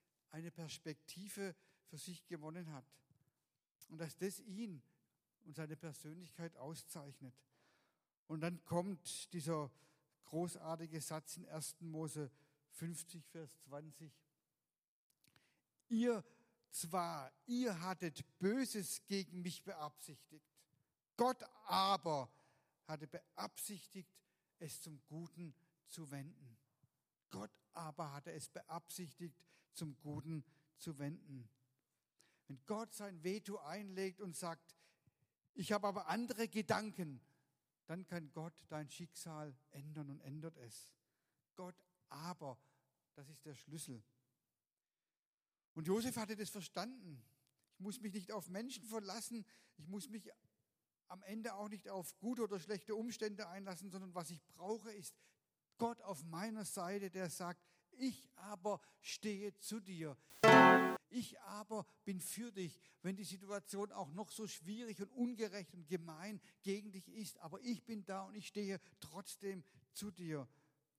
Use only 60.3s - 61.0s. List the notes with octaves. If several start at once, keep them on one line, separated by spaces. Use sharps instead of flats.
F#3 A3 C4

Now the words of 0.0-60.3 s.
eine Perspektive für sich gewonnen hat. Und dass das ihn und seine Persönlichkeit auszeichnet. Und dann kommt dieser großartige Satz in 1. Mose 50, Vers 20. Ihr zwar, ihr hattet Böses gegen mich beabsichtigt, Gott aber hatte beabsichtigt, es zum Guten zu wenden. Gott aber hatte es beabsichtigt, zum Guten zu wenden. Wenn Gott sein Veto einlegt und sagt, ich habe aber andere Gedanken, dann kann Gott dein Schicksal ändern und ändert es. Gott aber, das ist der Schlüssel. Und Josef hatte das verstanden. Ich muss mich nicht auf Menschen verlassen, ich muss mich am Ende auch nicht auf gute oder schlechte Umstände einlassen, sondern was ich brauche, ist Gott auf meiner Seite, der sagt, ich aber stehe zu dir.